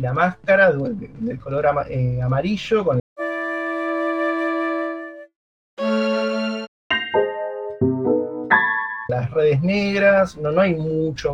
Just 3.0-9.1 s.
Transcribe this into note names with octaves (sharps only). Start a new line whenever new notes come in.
E4 D5
A3 C#5 F6
G6 A#6 C7 F7
G#4 C5 D#5 A5
C3
B3 D#4 A4
A5 B5 C#6 G#6 A6 B6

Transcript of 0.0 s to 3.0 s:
la máscara del color eh, amarillo con